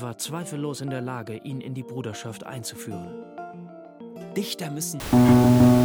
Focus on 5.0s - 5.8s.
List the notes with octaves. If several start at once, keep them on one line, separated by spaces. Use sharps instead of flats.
B2
B2
B2
B2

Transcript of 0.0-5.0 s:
war zweifellos in der Lage, ihn in die Bruderschaft einzuführen. Dichter müssen